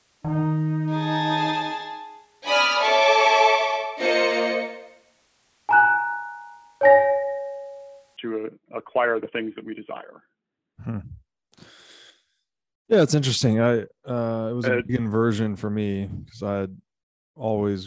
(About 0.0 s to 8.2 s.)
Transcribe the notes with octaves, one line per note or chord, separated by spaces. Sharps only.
D#3 D#4
G#4 A5
D5 G#5 B5 D#6 F6
A4 C#5 E5 A5 C#6 D6
A#3 F4 C5 D#5 C#7
G#5 A#5 F#6
C#5 G#5 A#6